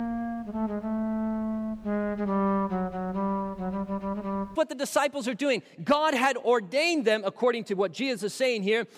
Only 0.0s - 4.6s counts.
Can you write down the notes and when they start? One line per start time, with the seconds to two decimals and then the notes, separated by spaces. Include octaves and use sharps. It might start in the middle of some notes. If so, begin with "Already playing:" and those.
Already playing: A#3
0.46 G#3
0.53 A3
0.68 G#3
0.82 A3
1.83 G#3
2.17 G#3
2.27 G3
2.70 F#3
2.91 F#3
3.14 G3
3.58 F#3
3.72 G3
3.87 G3
4.01 G3
4.15 G#3
4.23 G3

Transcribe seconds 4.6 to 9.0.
what the disciples are doing. God had ordained them, according to what Jesus is saying here,